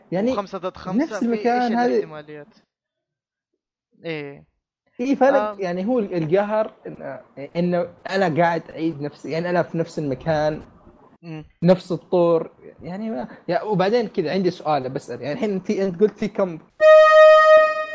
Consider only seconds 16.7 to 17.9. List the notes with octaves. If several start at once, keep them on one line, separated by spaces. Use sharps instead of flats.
D#5